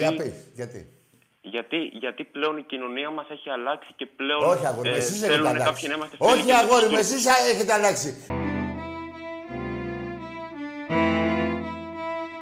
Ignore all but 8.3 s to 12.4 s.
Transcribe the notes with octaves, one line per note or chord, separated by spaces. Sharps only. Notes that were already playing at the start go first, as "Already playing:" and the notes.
Already playing: E2 C3 E3 G3 B3
D4
E4
E4
D2 C3 G3 B3 F4
E4
D4
F2 E3 A3 C4 E4
F4
E4
E4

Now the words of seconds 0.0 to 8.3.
Για πεις, γιατί. Γιατί, γιατί πλέον η κοινωνία μας έχει αλλάξει και πλέον Όχι, αγόρι μου, εσείς έχετε θέλουν αλλάξει. κάποιοι να είμαστε φίλοι Όχι, και αγόρι μου, τους- εσείς έχετε αλλάξει.